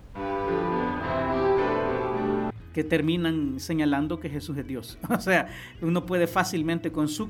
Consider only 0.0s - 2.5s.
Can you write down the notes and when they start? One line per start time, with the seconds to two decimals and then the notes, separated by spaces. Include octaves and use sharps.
0.15 G2 G4 B4
0.44 D3 F3
0.72 F2 B3 D4
1.01 C3 E3 C4 E4
1.28 B2 E4 G4
1.57 A3 D4 G4 A4 B4 C5
1.85 B2 E4 G4
2.13 G3 A3 D4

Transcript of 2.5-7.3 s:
que terminan señalando que Jesús es Dios. O sea, uno puede fácilmente con su